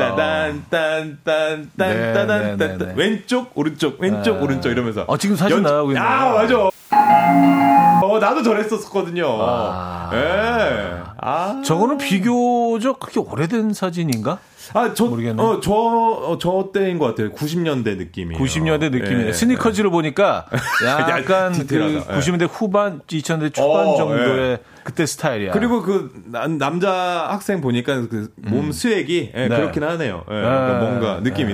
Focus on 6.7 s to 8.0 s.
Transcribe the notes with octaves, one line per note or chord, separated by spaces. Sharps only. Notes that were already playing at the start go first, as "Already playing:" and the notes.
A#2 G#5
F3 F5
C#4
A#2 F5
A#2 G#5
F3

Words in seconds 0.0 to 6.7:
딴딴딴딴딴딴딴 네, 네, 네, 왼쪽 오른쪽 왼쪽 네. 오른쪽 이러면서. 어 지금 사진 연... 나가고 있네요. 아 맞아.